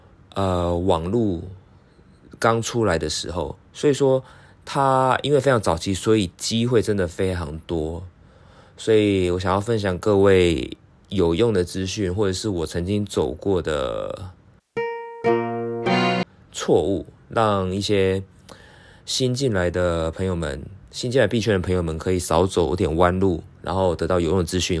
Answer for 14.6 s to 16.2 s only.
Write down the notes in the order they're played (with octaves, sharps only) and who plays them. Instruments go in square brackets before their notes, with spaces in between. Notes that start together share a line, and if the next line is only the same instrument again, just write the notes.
[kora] A#4
A#2 A#3 A#4
[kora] B2 D#4 G5 [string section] F#3 B3 F4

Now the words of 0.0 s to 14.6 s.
呃网络刚出来的时候。所以说，它因为非常早期，所以机会真的非常多。所以我想要分享各位。有用的资讯，或者是我曾经走过的